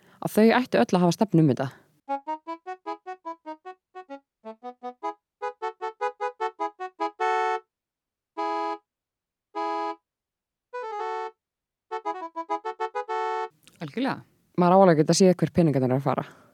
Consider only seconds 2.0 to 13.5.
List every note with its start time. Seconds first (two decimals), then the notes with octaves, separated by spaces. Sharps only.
2.09 C#4
2.28 D#4
2.47 E4
2.67 F#4
2.86 E4 G#4
3.07 F#4
3.26 E4
3.46 D#4
3.66 F#4
3.95 F#4
4.10 C#4
4.45 A3
4.63 B3
4.83 B3
5.03 E4 G#4
5.42 G#4 B4
5.62 F#4 A4
5.81 F#4 A4
6.01 G#4 B4
6.21 G#4 B4
6.40 F#4 A4
6.60 E4 G#4
6.80 F#4
7.00 E4 G#4
7.20 F#4 A4
8.38 E4 G#4
9.55 E4 G#4
10.74 B4
10.82 A4
10.91 G#4
10.99 F#4 A4
11.92 F#4 A4
12.05 E4 G#4
12.14 F#4
12.21 E4
12.36 E4
12.50 E4 G#4
12.65 F#4 A4
12.80 F#4 A4
12.95 G#4 B4
13.09 F#4 A4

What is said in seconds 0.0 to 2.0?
að þau ættu öll að hafa stefnum um þetta.